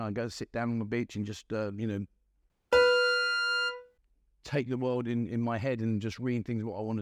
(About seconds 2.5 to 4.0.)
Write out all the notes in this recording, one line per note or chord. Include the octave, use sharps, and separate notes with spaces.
B4 F6